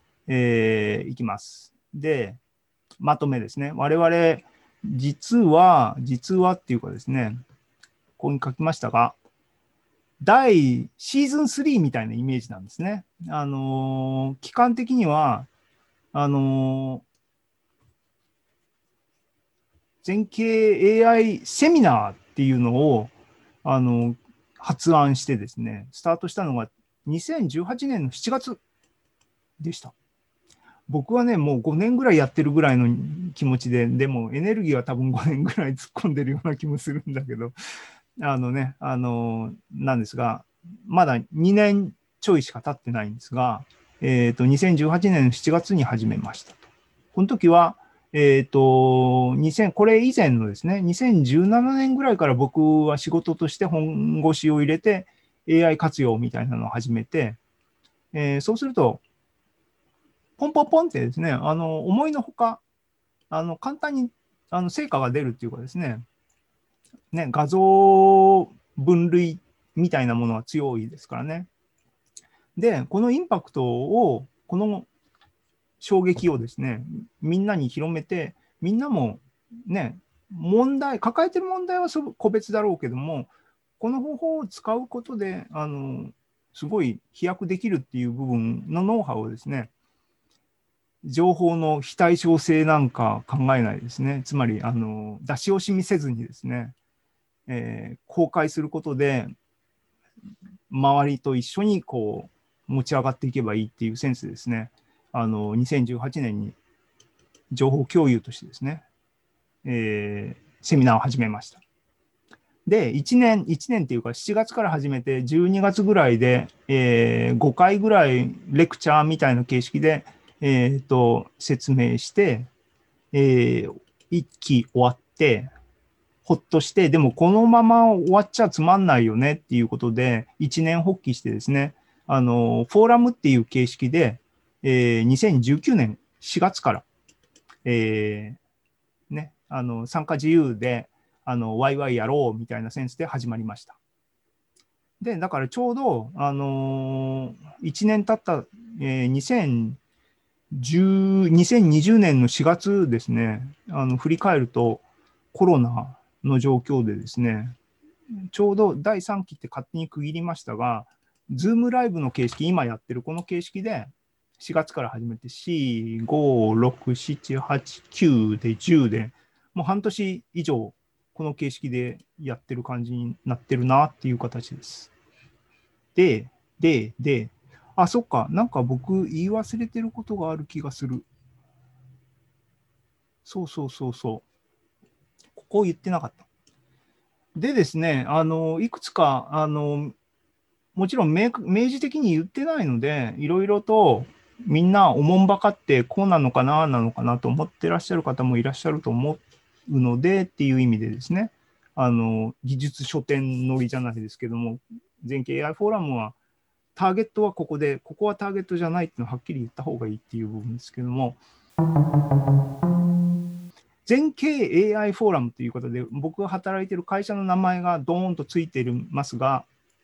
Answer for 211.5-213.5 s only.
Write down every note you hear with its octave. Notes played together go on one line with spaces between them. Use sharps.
E3
D3
D3
C#3
C#3
F3